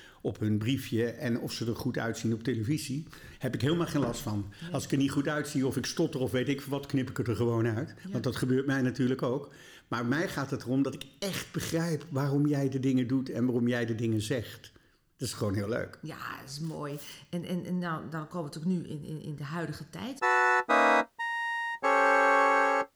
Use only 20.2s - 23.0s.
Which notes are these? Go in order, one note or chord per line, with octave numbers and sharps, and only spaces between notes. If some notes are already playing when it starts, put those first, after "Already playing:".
F#4 B4 A5 E6
A#3 C#4 D#4 B4 E5 D#6
A#5
C#4 G4 A4 C5 C#5 C#6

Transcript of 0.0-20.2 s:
op hun briefje en of ze er goed uitzien op televisie. Heb ik helemaal geen last van. Als ik er niet goed uitzie of ik stotter of weet ik wat, knip ik het er gewoon uit. Want dat gebeurt mij natuurlijk ook. Maar mij gaat het erom dat ik echt begrijp waarom jij de dingen doet en waarom jij de dingen zegt. Dat is gewoon heel leuk. Ja, dat is mooi. En, en, en nou, dan komen we natuurlijk nu in, in, in de huidige tijd.